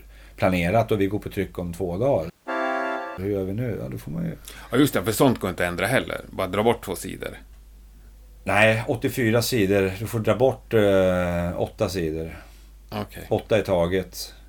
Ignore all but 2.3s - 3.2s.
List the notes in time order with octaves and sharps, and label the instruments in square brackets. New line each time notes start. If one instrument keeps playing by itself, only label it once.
[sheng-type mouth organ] C4 E4 G4 C#5 F5 A5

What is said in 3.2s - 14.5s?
Hur gör vi nu? Ja, då får man ju... Ja, just det, för sånt går inte att ändra heller. Bara dra bort två sidor. Nej, 84 sidor. Du får dra bort eh, 8 sidor. Okej. 8 i taget.